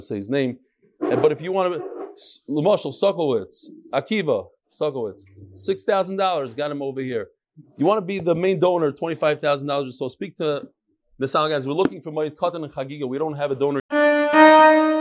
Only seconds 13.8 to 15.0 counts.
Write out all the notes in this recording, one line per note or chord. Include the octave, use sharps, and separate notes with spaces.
D4
D#4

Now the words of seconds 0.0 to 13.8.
to say his name. But if you want to, Marshall Sokolowitz, Akiva Sokolowitz, $6,000, got him over here. You want to be the main donor, $25,000 or so, speak to the Salgans. We're looking for Moed Katan and Chagiga. We don't have a donor